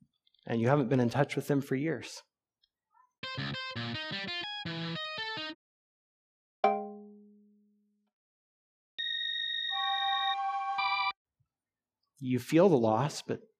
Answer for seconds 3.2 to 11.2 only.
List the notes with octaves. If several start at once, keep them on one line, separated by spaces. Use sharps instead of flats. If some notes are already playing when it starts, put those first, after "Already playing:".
C5
C#2
C5
A#2
D#4
G3
F4
G#5
E3
D#5
A4
D#4
G#3 F5 G5
A#6
G5 C#6
B5 D6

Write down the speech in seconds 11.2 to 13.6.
You feel the loss, but